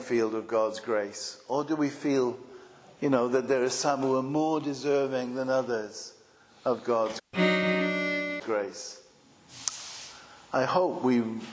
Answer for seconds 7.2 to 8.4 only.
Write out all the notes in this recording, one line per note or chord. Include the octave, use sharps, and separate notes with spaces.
F#3 D4 D#4
D4